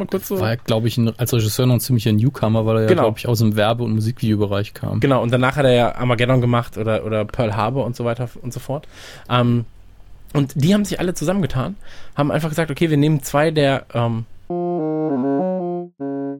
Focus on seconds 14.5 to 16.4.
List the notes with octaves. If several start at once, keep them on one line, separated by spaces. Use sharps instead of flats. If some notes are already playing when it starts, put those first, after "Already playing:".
Already playing: F3
D#3
C#3
B2
C#3
F#3
F3
C#3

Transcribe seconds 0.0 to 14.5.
mal kurz so. War, glaube ich, ein, als Regisseur noch ein ziemlicher Newcomer, weil er ja, Genau. glaube ich, aus dem Werbe- und Musikvideobereich kam. Genau, und danach hat er ja Armageddon gemacht oder, oder Pearl Harbor und so weiter und so fort. Ähm, und die haben sich alle zusammengetan, haben einfach gesagt, okay, wir nehmen zwei der, ähm,